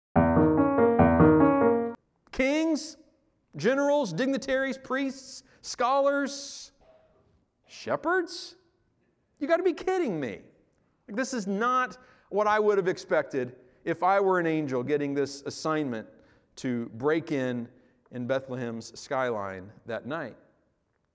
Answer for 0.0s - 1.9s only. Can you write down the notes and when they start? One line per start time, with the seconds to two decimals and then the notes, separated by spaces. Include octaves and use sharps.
0.16 E2
0.36 D#3
0.57 C#4
0.78 A#3
0.99 E2
1.20 D#3
1.40 C#4
1.61 A#3